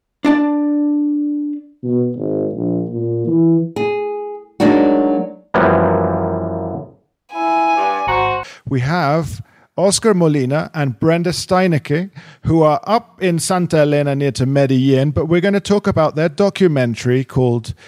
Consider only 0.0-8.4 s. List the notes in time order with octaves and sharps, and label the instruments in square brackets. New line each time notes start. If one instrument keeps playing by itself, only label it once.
[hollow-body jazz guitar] D4 D5 A5
[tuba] B2
G#1
A#1
A#2
E3
[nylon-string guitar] G#4
F#3 G#3 A#3 D4 D#4 F#4
[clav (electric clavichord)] F#2 E3 F3 G3 A#3 B3
[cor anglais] E4 [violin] G#5
[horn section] G2 [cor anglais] D5
[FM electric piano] G#1 A#5 [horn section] F#4 [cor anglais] C5